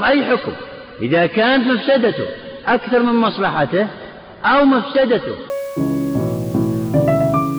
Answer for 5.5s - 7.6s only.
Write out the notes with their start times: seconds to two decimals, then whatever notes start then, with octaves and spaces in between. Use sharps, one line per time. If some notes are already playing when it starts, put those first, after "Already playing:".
Already playing: C#5
5.76 C#2 C#3 E3
6.15 B1 A2 E3
6.54 B1 A2 E3
6.93 E1 D2 C#3 E3 D5
7.08 E5
7.20 E5
7.33 C#3 E3 D6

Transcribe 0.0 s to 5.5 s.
أي حكم؟ إذا كانت مفسدته أكثر من مصلحته أو مفسدته